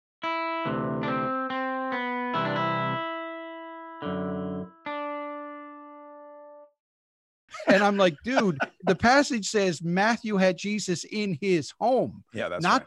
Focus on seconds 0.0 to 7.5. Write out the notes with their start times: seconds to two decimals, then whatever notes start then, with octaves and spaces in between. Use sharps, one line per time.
0.23 E4
0.65 D2 C3 E3
1.03 D4
1.08 C4
1.50 C4
1.92 B3
2.34 C2 C3 E3 E4
2.45 D4
2.56 E4
4.02 F#2 D3
4.86 D4